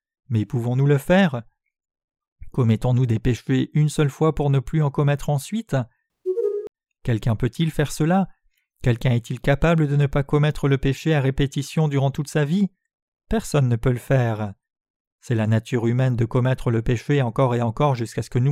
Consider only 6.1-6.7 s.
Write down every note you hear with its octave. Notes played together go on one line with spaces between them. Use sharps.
F#4
A#4
G#4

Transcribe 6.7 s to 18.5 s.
Quelqu'un peut-il faire cela? Quelqu'un est-il capable de ne pas commettre le péché à répétition durant toute sa vie? Personne ne peut le faire. C'est la nature humaine de commettre le péché encore et encore jusqu'à ce que nous